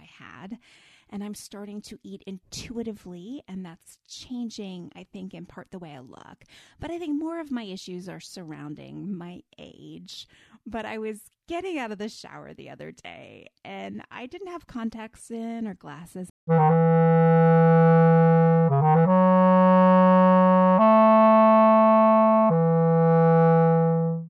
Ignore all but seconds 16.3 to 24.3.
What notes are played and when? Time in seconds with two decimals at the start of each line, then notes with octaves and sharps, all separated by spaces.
16.49 E3
16.59 D#3
16.69 E3
18.70 C#3
18.82 D#3
18.95 E3
19.06 F#3
20.79 A3
22.50 E3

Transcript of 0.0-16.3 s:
I had, and I'm starting to eat intuitively, and that's changing, I think, in part the way I look. But I think more of my issues are surrounding my age. But I was getting out of the shower the other day and I didn't have contacts in or glasses